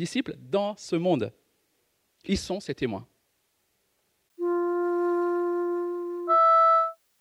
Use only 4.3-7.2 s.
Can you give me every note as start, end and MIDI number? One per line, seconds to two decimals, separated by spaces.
4.39 6.30 65
6.29 6.87 76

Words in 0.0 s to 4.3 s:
disciples dans ce monde? Ils sont ses témoins?